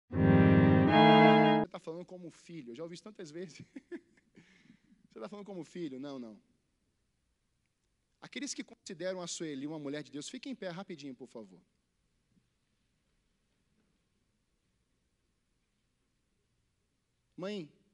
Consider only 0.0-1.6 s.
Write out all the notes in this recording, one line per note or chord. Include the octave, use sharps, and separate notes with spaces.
F2 G#2 D#3 G3 C4
D#3 A3 D#4 E4 F5 G#5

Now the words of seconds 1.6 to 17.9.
está falando como filho. Eu já ouvi isso tantas vezes. você está falando como filho? Não, não. Aqueles que consideram a Sueli uma mulher de Deus, fiquem em pé rapidinho, por favor. Mãe,